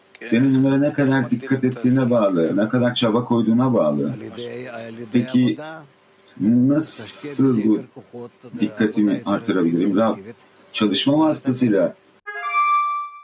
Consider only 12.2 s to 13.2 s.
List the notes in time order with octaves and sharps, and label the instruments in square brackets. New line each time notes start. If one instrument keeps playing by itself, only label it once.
[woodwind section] G#4
F5
D6